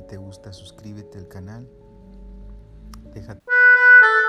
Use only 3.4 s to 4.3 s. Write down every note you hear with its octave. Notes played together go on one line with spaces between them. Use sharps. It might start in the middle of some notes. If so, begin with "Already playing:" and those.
B4
B4
A4